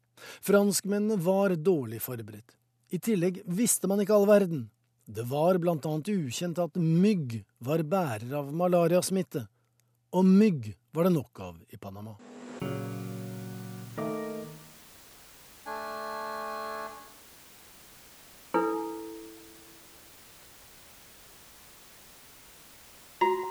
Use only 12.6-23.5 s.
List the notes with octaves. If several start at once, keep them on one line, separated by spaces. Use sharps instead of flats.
A#2 C#3 F#3 A#3
D#3 A3 A#3 A#4 D#5 D6
A3 D4 G#5
D4 E4 A4 B4
F#4 A#5